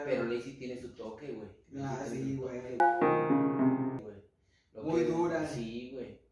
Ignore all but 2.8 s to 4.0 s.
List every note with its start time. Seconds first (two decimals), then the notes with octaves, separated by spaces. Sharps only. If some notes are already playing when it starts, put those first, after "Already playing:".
Already playing: F4 C5 F5 G#5
3.01 D#3
3.30 C#3
3.59 C3